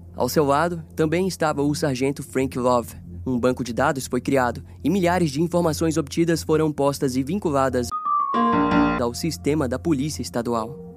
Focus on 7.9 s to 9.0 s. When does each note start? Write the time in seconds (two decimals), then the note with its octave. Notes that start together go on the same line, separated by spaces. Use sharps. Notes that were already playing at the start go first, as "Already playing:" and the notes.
7.92 D#6
8.05 D6
8.20 C#6
8.33 A#3 C6
8.53 A#1
8.71 A#1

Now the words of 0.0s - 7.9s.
Ao seu lado também estava o sargento Frank Love. Um banco de dados foi criado e milhares de informações obtidas foram postas e vinculadas